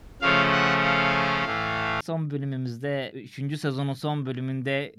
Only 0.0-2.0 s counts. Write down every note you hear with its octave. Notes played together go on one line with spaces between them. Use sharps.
C#3 F3 A3 C#4 F5
F#5
F5
A2 E3 A3